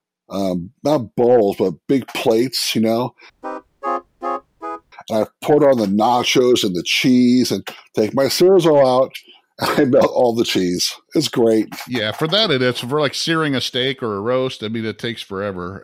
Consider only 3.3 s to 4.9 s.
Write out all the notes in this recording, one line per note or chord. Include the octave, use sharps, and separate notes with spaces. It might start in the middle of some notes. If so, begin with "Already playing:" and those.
C4 D#4 G4 B4
C4 F4 G#4 C#5
C4 F4 G#4 C#5
E4 G#4 B4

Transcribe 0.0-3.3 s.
um, not bowls, but big plates, you know.